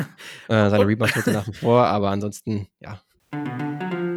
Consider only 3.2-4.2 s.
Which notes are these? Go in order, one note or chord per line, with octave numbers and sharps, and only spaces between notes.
D3
B2
D3
F#3
F3